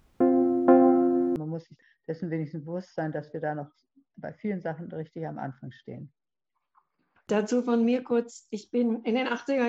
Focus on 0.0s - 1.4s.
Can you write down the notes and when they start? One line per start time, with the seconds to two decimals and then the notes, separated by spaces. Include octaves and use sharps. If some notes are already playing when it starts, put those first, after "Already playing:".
0.20 C4 F4
0.68 C4 F4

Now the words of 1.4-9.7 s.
man muss sich dessen wenigstens bewusst sein, dass wir da noch bei vielen Sachen richtig am Anfang stehen. Dazu von mir kurz, ich bin in den 80er